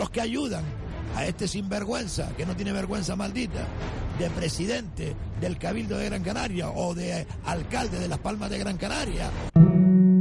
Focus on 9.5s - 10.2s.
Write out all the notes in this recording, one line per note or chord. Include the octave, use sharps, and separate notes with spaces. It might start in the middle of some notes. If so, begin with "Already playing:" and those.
E3
F#3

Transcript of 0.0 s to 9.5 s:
los que ayudan a este sinvergüenza, que no tiene vergüenza maldita, de presidente del Cabildo de Gran Canaria o de alcalde de Las Palmas de Gran Canaria